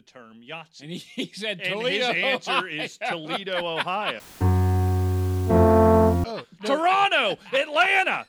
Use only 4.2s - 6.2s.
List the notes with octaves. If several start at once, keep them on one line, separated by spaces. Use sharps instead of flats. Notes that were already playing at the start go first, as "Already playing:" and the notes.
F#2 A6
F2 A3